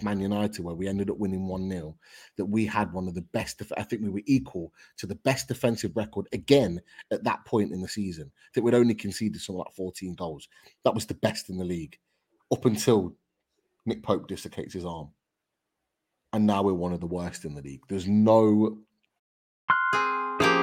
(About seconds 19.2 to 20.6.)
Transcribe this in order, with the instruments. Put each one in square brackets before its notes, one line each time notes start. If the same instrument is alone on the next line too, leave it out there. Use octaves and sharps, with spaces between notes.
[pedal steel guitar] C6 F6 F#6
[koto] C4 G#4
[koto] F3 A#3 G4 [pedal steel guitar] C#4 G#4 C5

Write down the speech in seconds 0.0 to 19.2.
Man United, where we ended up winning 1 0, that we had one of the best. I think we were equal to the best defensive record again at that point in the season. That we'd only conceded something like 14 goals. That was the best in the league up until Nick Pope dislocates his arm. And now we're one of the worst in the league. There's no